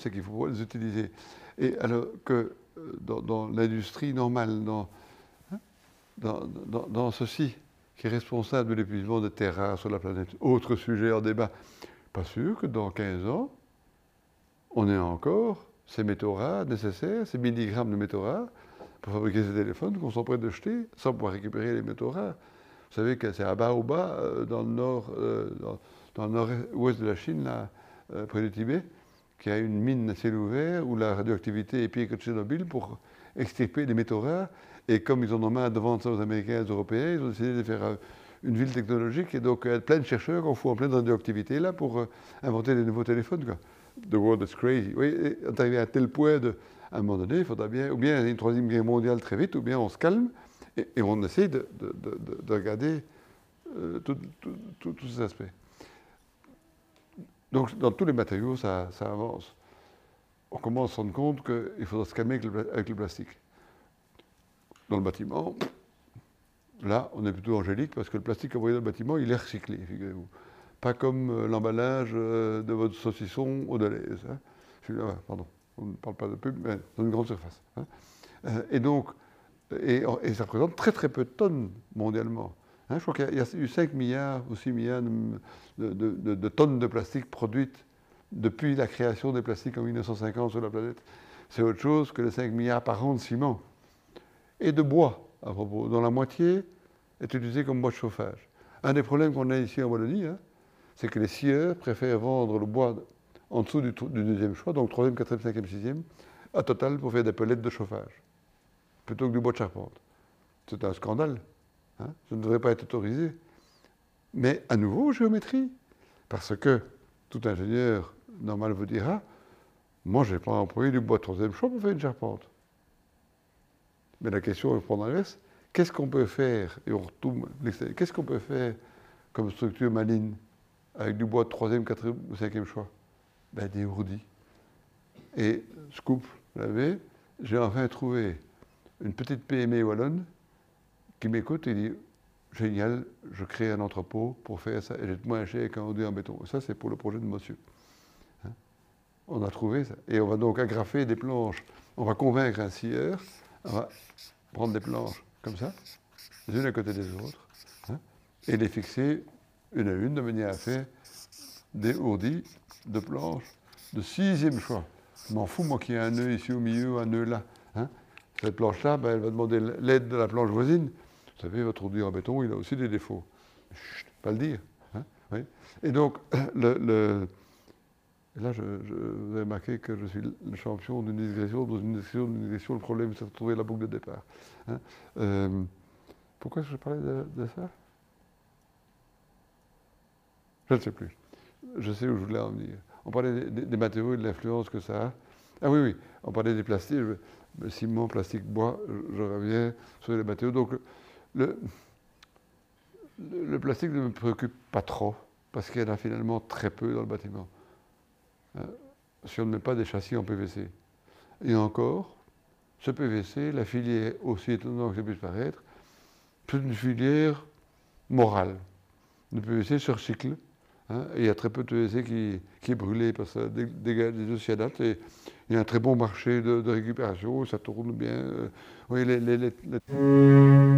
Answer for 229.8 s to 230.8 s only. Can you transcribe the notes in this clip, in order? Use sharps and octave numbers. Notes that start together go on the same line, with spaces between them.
C#3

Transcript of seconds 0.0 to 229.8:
c'est qu'il faut pouvoir les utiliser. Et alors que euh, dans, l'industrie normale, dans, hein, dans- dans ceci, qui est responsable de l'épuisement des terres rares sur la planète, autre sujet en débat, pas sûr que dans 15 ans, on ait encore ces métaux rares nécessaires, ces milligrammes de métaux rares, pour fabriquer ces téléphones qu'on s'emprête de jeter sans pouvoir récupérer les métaux rares. Vous savez que c'est à Baoba, euh, dans le nord, euh, dans, le nord-ouest de la Chine, euh, près du Tibet, qu'il y a une mine à ciel ouvert où la radioactivité est pire que Tchernobyl pour extirper les métaux rares. Et comme ils en ont marre de vendre ça aux Américains et aux Européens, ils ont décidé de faire une ville technologique et donc euh, plein de chercheurs qu'on fout en pleine radioactivité là pour inventer des nouveaux téléphones. The world is crazy. Oui, on est arrivé à tel point de, à un moment donné, il faudra bien, ou bien une troisième guerre mondiale très vite, ou bien on se calme et, on essaie de, de- de- de- de regarder euh, tous ces aspects. Donc dans tous les matériaux, ça, avance. On commence à se rendre compte qu'il faudra se calmer avec le, plastique. Dans le bâtiment, là, on est plutôt angélique parce que le plastique envoyé dans le bâtiment, il est recyclé, figurez-vous. Pas comme euh, l'emballage euh, de votre saucisson au Deleuze. Hein. Pardon, on ne parle pas de pub, mais dans une grande surface. hein. Euh, et donc, et, ça représente très très peu de tonnes mondialement. Hein, je crois qu'il y a- eu 5 milliards ou 6 milliards de tonnes de plastique produites depuis la création des plastiques en 1950 sur la planète. C'est autre chose que les 5 milliards par an de ciment. Et de bois, à propos, dont la moitié est utilisée comme bois de chauffage. Un des problèmes qu'on a ici en Wallonie, hein, c'est que les scieurs préfèrent vendre le bois en dessous du, deuxième choix, donc troisième, quatrième, cinquième, sixième, à total pour faire des pellets de chauffage, plutôt que du bois de charpente. C'est un scandale. hein, Ça ne devrait pas être autorisé. Mais à nouveau, géométrie. Parce que tout ingénieur normal vous dira, moi je n'ai pas employé du bois de troisième choix pour faire une charpente. Mais la question est prendre l'inverse. Qu'est-ce qu'on peut faire, et on retourne qu'est-ce qu'on peut faire comme structure maligne avec du bois de troisième, quatrième ou cinquième choix? Ben, Des ourdis. Et, scoop, vous l'avez, j'ai enfin trouvé une petite PME wallonne qui m'écoute et dit Génial, je crée un entrepôt pour faire ça et j'ai moins cher qu'un en béton. Ça, c'est pour le projet de monsieur. Hein? On a trouvé ça. Et on va donc agrafer des planches. On va convaincre un scieur, on va prendre des planches comme ça, les unes à côté des autres, hein, et les fixer une à une de manière à faire des ourdis de planches de sixième choix. Je m'en fous, moi, qu'il y ait un nœud ici au milieu, un nœud là. hein. Cette planche-là, ben, elle va demander l'aide de la planche voisine. Vous savez, votre ourdi en béton, il a aussi des défauts. Chut, pas le dire. hein. Et donc, le, le- et là, je, vous avez remarqué que je suis le champion d'une digression, dans une digression, d'une digression. Le problème, c'est de retrouver la boucle de départ. hein. Euh, pourquoi je parlais de ça? Je ne sais plus. Je sais où je voulais en venir. On parlait des, matériaux et de l'influence que ça a. Ah oui, oui, on parlait des plastiques, je- ciment, plastique, bois, je, reviens sur les matériaux. Donc, le, plastique ne me préoccupe pas trop, parce qu'il y en a finalement très peu dans le bâtiment. Euh, si on ne met pas des châssis en PVC. Et encore, ce PVC, la filière, aussi étonnant que ça puisse paraître, c'est une filière morale. Le PVC se recycle Hein, il y a très peu de TEC qui, est brûlé parce que ça dégage des ocyanates. Et il y a un très bon marché de, récupération, ça tourne bien. Euh, oui, les,